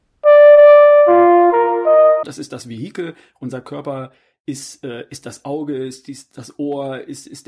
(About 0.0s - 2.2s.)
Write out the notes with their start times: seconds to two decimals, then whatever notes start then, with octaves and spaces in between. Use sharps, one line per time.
0.25 D5
0.58 D5
1.07 F4
1.52 A#4
1.86 D#5